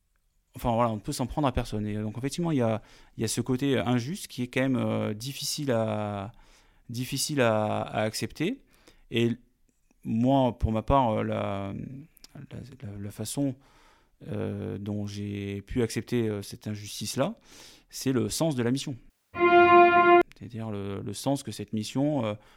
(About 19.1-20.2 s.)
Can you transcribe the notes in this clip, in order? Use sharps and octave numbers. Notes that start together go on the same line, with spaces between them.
F4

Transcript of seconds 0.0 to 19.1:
enfin voilà, on ne peut s'en prendre à personne. Et donc effectivement, il y a, y a ce côté injuste qui est quand même euh, difficile à difficile à, accepter. Et moi, pour ma part, euh, la, la, façon euh, dont j'ai pu accepter euh, cette injustice-là, c'est le sens de la mission.